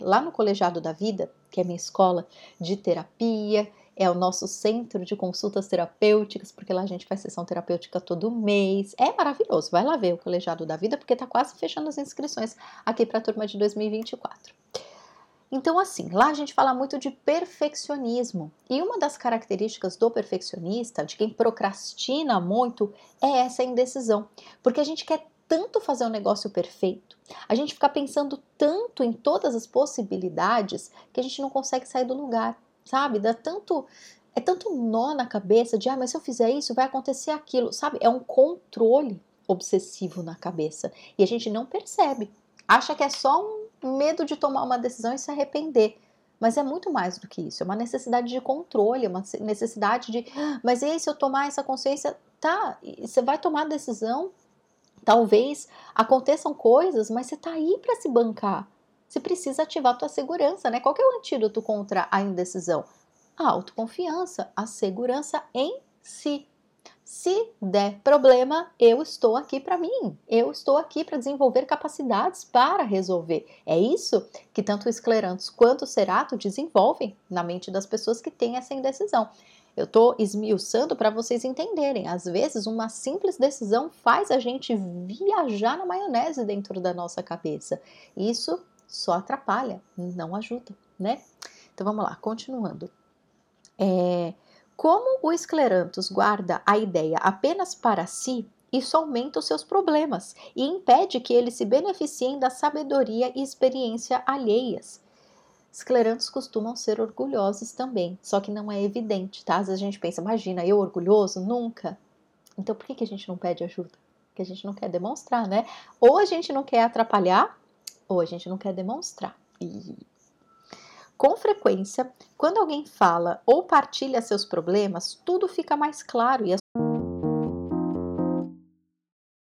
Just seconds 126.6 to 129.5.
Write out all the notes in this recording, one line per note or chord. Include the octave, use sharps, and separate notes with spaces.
D#3 A#3
F2
D#3 A#3
F2
F3 C4 D#4
F2
F3 C4 D#4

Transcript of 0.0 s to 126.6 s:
Lá no Colegiado da Vida, que é minha escola de terapia, é o nosso centro de consultas terapêuticas, porque lá a gente faz sessão terapêutica todo mês. É maravilhoso, vai lá ver o Colegiado da Vida, porque tá quase fechando as inscrições aqui para a turma de 2024. Então, assim, lá a gente fala muito de perfeccionismo. E uma das características do perfeccionista, de quem procrastina muito, é essa indecisão. Porque a gente quer tanto fazer um negócio perfeito, a gente fica pensando tanto em todas as possibilidades que a gente não consegue sair do lugar, sabe? Dá tanto. É tanto nó na cabeça de, ah, mas se eu fizer isso, vai acontecer aquilo, sabe? É um controle obsessivo na cabeça. E a gente não percebe. Acha que é só um medo de tomar uma decisão e se arrepender. Mas é muito mais do que isso. É uma necessidade de controle, é uma necessidade de. Ah, mas e aí, se eu tomar essa consciência? Tá, você vai tomar a decisão Talvez aconteçam coisas, mas você tá aí para se bancar. Você precisa ativar a tua segurança, né? Qual é o antídoto contra a indecisão? A autoconfiança, a segurança em si. Se der problema, eu estou aqui para mim. Eu estou aqui para desenvolver capacidades para resolver. É isso que tanto o esclerantos quanto o cerato desenvolvem na mente das pessoas que têm essa indecisão. Eu estou esmiuçando para vocês entenderem. Às vezes, uma simples decisão faz a gente viajar na maionese dentro da nossa cabeça. Isso só atrapalha, não ajuda, né? Então vamos lá, continuando. É, como o esclerantus guarda a ideia apenas para si, isso aumenta os seus problemas e impede que eles se beneficiem da sabedoria e experiência alheias. Esclerantes costumam ser orgulhosos também, só que não é evidente, tá? Às vezes a gente pensa, imagina, eu orgulhoso? Nunca. Então por que, que a gente não pede ajuda? Porque a gente não quer demonstrar, né? Ou a gente não quer atrapalhar, ou a gente não quer demonstrar. E com frequência, quando alguém fala ou partilha seus problemas, tudo fica mais claro e as